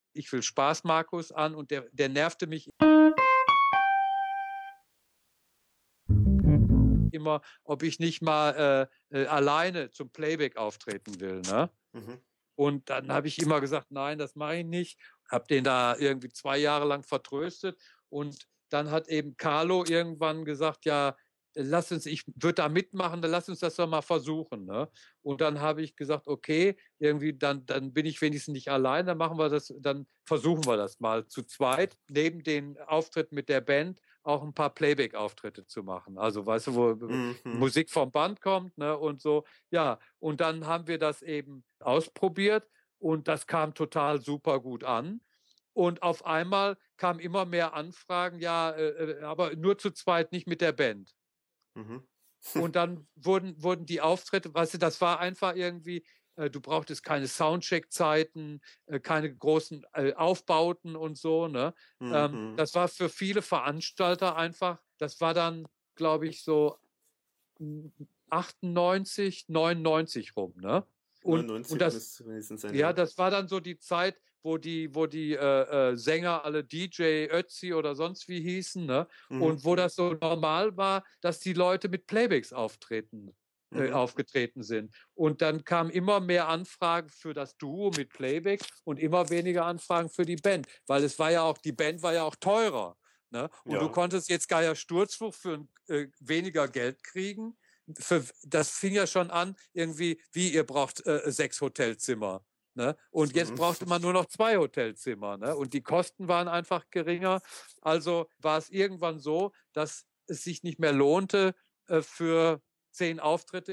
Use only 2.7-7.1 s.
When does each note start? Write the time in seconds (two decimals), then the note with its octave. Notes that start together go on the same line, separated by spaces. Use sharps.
2.82 D#4
3.18 C5
3.49 C#6
3.73 G5
6.09 E2 G#2
6.24 C#2 G3
6.42 F#1 E2 A2 D3
6.55 A#1 F#2 A2
6.69 A#1 A2 D#3 C4
6.95 A1